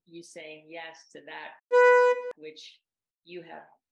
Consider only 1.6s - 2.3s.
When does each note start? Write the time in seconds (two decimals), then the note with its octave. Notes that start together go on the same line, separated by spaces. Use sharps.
1.72 B4